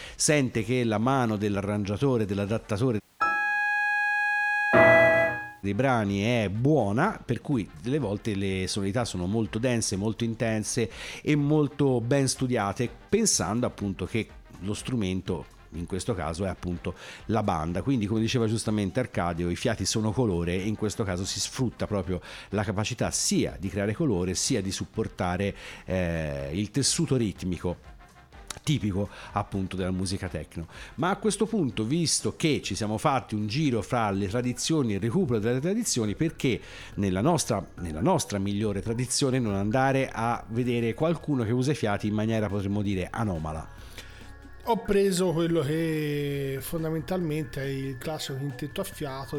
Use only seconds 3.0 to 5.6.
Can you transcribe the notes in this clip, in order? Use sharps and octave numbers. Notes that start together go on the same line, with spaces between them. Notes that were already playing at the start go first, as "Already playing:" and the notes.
G#5 E6
B1 F2 A#2 E5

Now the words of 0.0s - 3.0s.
sente che la mano dell'arrangiatore, dell'adattatore